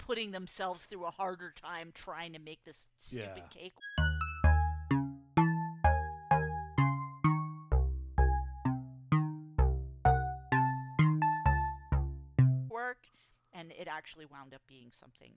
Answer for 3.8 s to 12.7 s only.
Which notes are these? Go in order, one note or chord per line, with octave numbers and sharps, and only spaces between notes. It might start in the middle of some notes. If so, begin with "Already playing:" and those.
Already playing: G#6
D#2 F#6
E6
D#2 G#5
C#3
E3 A5
D#2 G#5
D#2 G#5
C#3 C6
D#3 C#6
C2
C2 G#5
C3
D#3
C2
C2 F#5
C3 A5
D#3 C6
A5
C#2 A5
C#2
C3